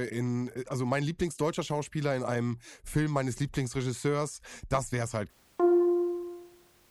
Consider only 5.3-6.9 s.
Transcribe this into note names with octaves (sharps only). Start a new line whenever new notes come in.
F4